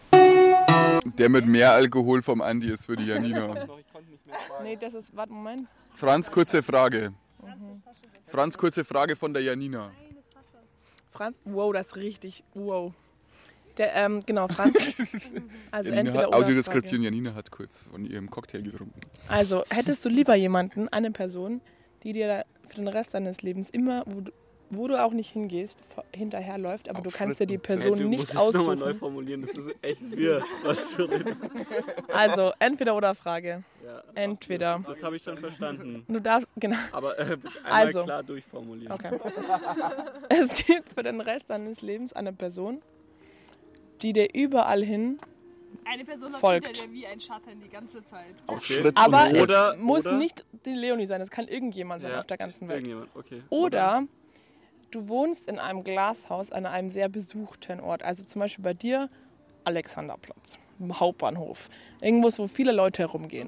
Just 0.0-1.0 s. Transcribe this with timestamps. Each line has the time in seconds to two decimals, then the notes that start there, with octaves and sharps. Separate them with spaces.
0.13 F#4
0.68 E3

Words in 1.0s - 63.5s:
Der mit mehr Alkohol vom Andi ist für die Janina. Doch, ich konnte nicht mehr fragen. Nee, das ist. Warte, Moment. Franz, kurze Frage. Franz, kurze Frage von der Janina. Franz. Wow, das ist richtig. Wow. Der, ähm, genau, Franz. Also Janina entweder hat. Audiodeskription. Janina hat kurz von ihrem Cocktail getrunken. Also, hättest du lieber jemanden, eine Person, die dir da für den Rest deines Lebens immer, wo du, wo du auch nicht hingehst, hinterherläuft, aber Auf du kannst dir die Person du nicht musst es nochmal neu aussuchen. formulieren, das ist echt wirr, was du redest. Also, entweder oder Frage. Ja, Entweder. das habe ich schon verstanden. Du darfst, genau. Aber äh, einmal Also. klar durchformulieren. Okay. Es gibt für den Rest deines Lebens eine Person, die dir überall hin, Eine Person auf Folgt. hinter dir wie ein Schatten die ganze Zeit. Auf Okay. Schritt aber und Oder- es muss oder- nicht die Leonie sein, es kann irgendjemand sein Ja, auf der ganzen Welt. Irgendjemand, okay. Oder du wohnst in einem Glashaus an einem sehr besuchten Ort, also zum Beispiel bei dir Alexanderplatz, im Hauptbahnhof, irgendwo, wo viele Leute herumgehen.